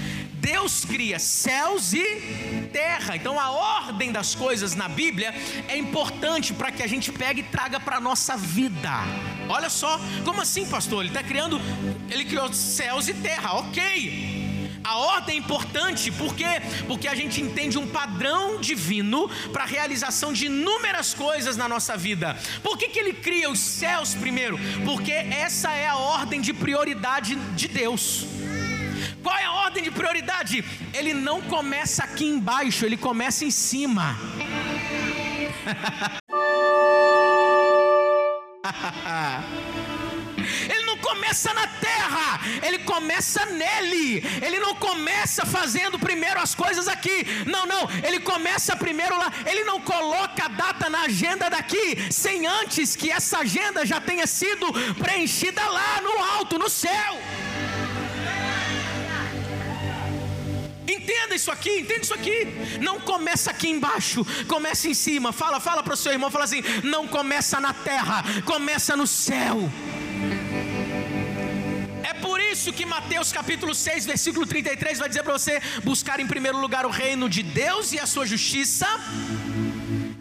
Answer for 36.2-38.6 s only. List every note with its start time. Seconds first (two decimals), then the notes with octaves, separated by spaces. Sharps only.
36.32 F#4 D5 A5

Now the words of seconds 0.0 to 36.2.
Deus cria céus e terra. Então a ordem das coisas na Bíblia é importante para que a gente pegue e traga para a nossa vida. Olha só, como assim, pastor? Ele está criando, ele criou céus e terra, ok. A ordem é importante, por quê? Porque a gente entende um padrão divino para a realização de inúmeras coisas na nossa vida. Por que, que ele cria os céus primeiro? Porque essa é a ordem de prioridade de Deus. Qual é a ordem de prioridade? Ele não começa aqui embaixo, ele começa em cima.